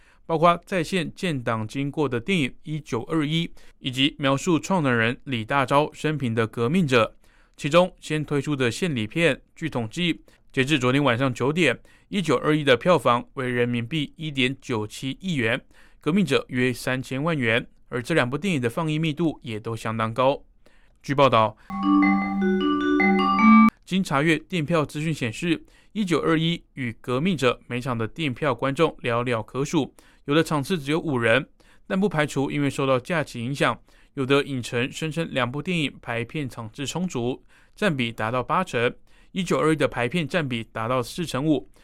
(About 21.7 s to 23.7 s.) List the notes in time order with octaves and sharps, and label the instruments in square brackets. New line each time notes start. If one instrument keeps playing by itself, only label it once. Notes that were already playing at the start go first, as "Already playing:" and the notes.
Already playing: [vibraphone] G3 C#6
D4
G3
G3
F#4
D4
F#4
G3
C#4 D6
A3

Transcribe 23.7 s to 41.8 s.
经查阅电票资讯显示，《一九二一》与《革命者》每场的电票观众寥寥可数，有的场次只有五人。但不排除因为受到假期影响，有的影城声称两部电影排片场次充足，占比达到八成，《一九二一》的排片占比达到四成五。